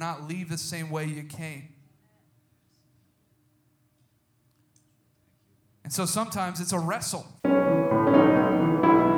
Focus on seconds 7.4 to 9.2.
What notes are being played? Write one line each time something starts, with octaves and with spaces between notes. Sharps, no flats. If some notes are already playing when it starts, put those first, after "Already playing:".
B1 C#4
E3
A2
C#4
B1 D#4
B1
E3
B1 E4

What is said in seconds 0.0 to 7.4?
not leave the same way you came. And so sometimes it's a wrestle,